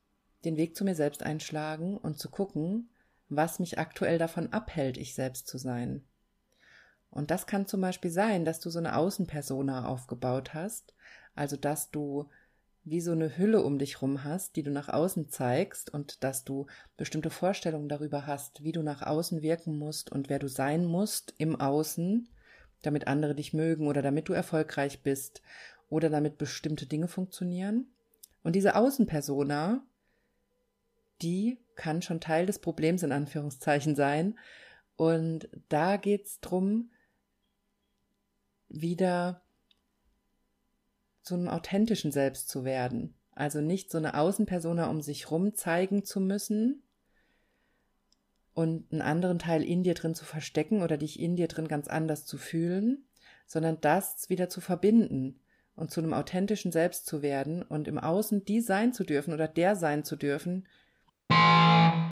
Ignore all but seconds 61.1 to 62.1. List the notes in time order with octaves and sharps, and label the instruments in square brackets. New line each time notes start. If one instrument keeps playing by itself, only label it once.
[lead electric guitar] E3 C6